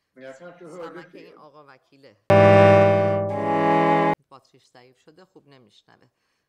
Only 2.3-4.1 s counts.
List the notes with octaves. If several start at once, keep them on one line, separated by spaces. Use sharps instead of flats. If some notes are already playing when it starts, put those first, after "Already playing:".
Already playing: G#2 E3 G3
E3 G#3 C#4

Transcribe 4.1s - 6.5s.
باتریش ضعیف شده خوب نمیشنوه.